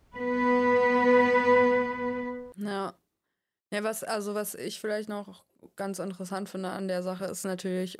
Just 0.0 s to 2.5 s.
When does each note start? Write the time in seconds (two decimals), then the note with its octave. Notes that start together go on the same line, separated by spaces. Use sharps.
0.13 B3 B4